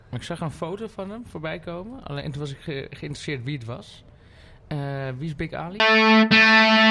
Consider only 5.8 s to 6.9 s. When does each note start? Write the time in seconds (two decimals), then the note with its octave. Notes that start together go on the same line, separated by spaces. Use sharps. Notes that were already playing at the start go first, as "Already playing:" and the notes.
Already playing: A3
6.32 A3